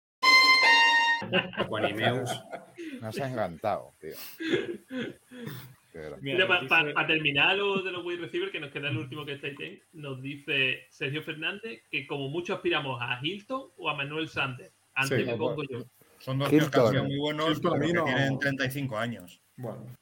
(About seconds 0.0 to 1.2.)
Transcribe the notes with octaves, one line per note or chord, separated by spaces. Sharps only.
C6 C7
A#5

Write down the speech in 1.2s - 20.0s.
Quanimeus. me has encantado, tío. Mira, Para terminar lo de los wide receivers, que nos queda el último que está ahí, nos dice Sergio Fernández que como mucho aspiramos a Hilton o a Manuel Sanders. Antes Sí. me pongo yo. Son dos que han Hilton. sido muy buenos, Hilton pero que no- tienen 35 años. Bueno,